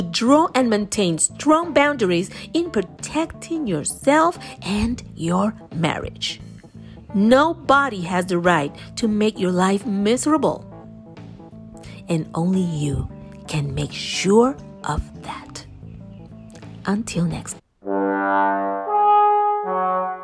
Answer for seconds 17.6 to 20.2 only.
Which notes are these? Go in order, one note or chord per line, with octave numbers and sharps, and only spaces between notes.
G2
G#4
F#3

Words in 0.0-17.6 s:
draw and maintain strong boundaries in protecting yourself and your marriage. Nobody has the right to make your life miserable. And only you can make sure of that. Until next